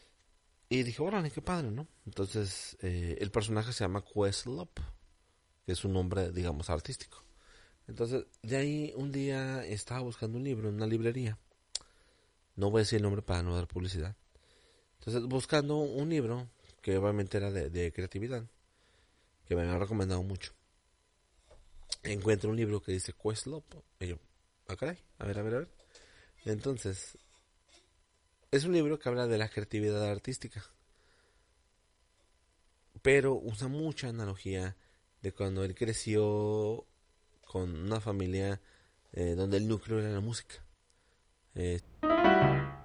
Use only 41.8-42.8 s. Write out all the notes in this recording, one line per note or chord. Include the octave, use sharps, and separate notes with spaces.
D#4
E4
F4
G3 E4 F#4
C#2